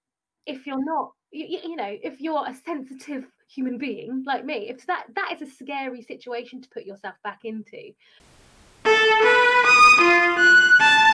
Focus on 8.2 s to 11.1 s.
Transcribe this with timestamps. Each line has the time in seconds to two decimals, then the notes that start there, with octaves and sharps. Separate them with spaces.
8.85 A4
9.23 B4
9.67 D#6
10.02 F4
10.39 F#6
10.80 A5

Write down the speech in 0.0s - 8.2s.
if you're not, you, you know, if you're a sensitive human being like me, if that that is a scary situation to put yourself back into,